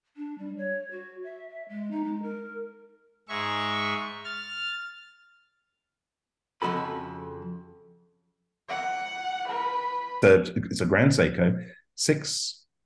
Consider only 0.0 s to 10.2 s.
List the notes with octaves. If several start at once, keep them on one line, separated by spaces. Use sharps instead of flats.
D4
G3
C#5
F#4
E5
E5
G#3
D#4
G#3
A#4
G#2 G#3 E5 C#6
F6 A6
F2 C#3 G#3 F#4 A4 B5
F#5
B4